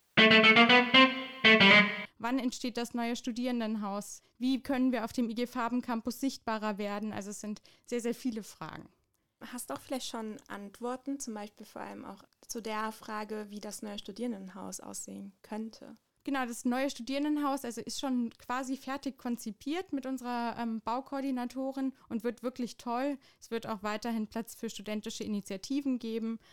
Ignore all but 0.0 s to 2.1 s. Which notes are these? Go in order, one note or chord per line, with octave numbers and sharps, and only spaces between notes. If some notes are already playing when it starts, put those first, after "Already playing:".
A3
A3
A3
A#3
B3
C4
A3
G3
G#3